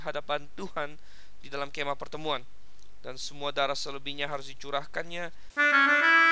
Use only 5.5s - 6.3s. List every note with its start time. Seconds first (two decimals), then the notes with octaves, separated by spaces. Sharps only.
5.58 D4
5.72 C#4
5.87 D4
6.02 E4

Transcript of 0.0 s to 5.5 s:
hadapan Tuhan di dalam kemah pertemuan dan semua darah selebihnya harus dicurahkannya